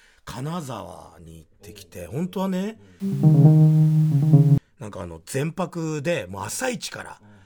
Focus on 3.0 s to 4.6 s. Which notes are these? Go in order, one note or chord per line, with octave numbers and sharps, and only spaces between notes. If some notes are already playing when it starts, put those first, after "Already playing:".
Already playing: G3
C#3
D#3
C#3
D#3
C#3
D#3
C#3